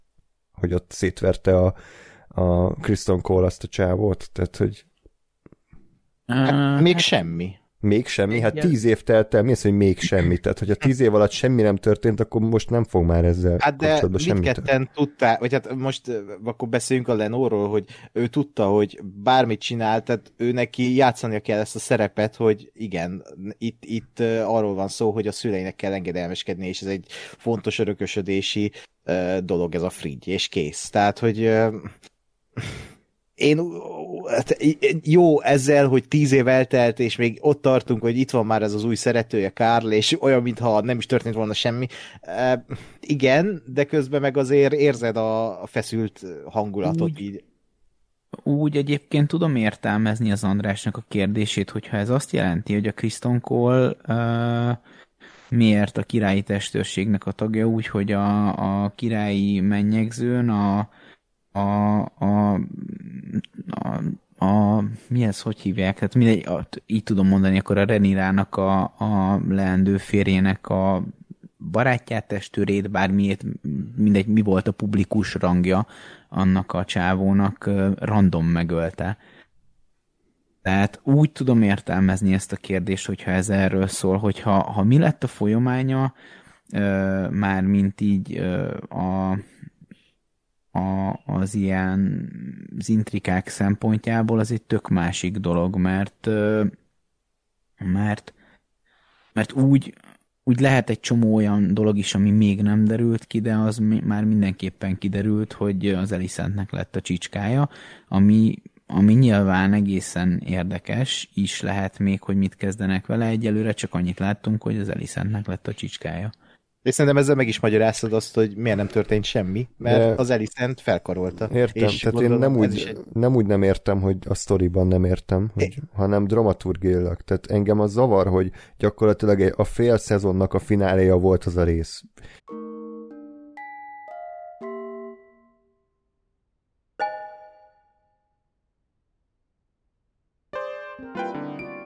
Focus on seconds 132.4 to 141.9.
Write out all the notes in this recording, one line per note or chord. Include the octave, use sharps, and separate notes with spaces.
A3 D#4 A#4 C#6
D4
G#5 B6
D#5 F5
A#3 G4 E5 C6 B6
C5 D#5 G#5
G#4 C5 D5
C4 A#4
G3 A#3 E4 F4 B4 G5
D3 B3 C4 D#4
F4 F#4 D5 D7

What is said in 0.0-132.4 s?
Hogy ott szétverte a, a Kristen Cole azt a csávót, tehát hogy Hát, még semmi. még semmi, hát Igen. tíz év telt el, mi az, hogy még semmi? Tehát, hogyha tíz év alatt semmi nem történt, akkor most nem fog már ezzel Hát de kapcsolatban semmi mindketten tudták, vagy hát most akkor beszéljünk a Lenóról, hogy ő tudta, hogy bármit csinál, tehát ő neki játszania kell ezt a szerepet, hogy igen, itt, itt arról van szó, hogy a szüleinek kell engedelmeskedni, és ez egy fontos örökösödési dolog ez a frigy, és kész. Tehát, hogy én hát jó ezzel, hogy tíz év eltelt, és még ott tartunk, hogy itt van már ez az új szeretője, Karl, és olyan, mintha nem is történt volna semmi. E, igen, de közben meg azért érzed a feszült hangulatot úgy, így. Úgy egyébként tudom értelmezni az Andrásnak a kérdését, hogyha ez azt jelenti, hogy a Kriston Cole uh, miért a királyi testőrségnek a tagja úgy, hogy a, a királyi mennyegzőn a a, a, a, a mi ez, hogy hívják? Hát mindegy, a, így tudom mondani, akkor a Renirának a, a leendő férjének a barátját, testőrét, bármiért, mindegy, mi volt a publikus rangja annak a csávónak, random megölte. Tehát úgy tudom értelmezni ezt a kérdést, hogyha ez erről szól, hogyha ha mi lett a folyamánya, már mint így a, a, az ilyen az intrikák szempontjából az egy tök másik dolog, mert mert mert úgy, úgy lehet egy csomó olyan dolog is, ami még nem derült ki, de az már mindenképpen kiderült, hogy az Elisentnek lett a csicskája, ami, ami nyilván egészen érdekes is lehet még, hogy mit kezdenek vele. Egyelőre csak annyit láttunk, hogy az Elisentnek lett a csicskája. És szerintem ezzel meg is magyaráztad azt, hogy miért nem történt semmi, mert De... az Elisent felkarolta. Értem, és tehát gondolom, én nem úgy, egy... nem úgy nem értem, hogy a sztoriban nem értem, hogy, hanem dramaturgiailag. Tehát engem az zavar, hogy gyakorlatilag a fél szezonnak a fináléja volt az a rész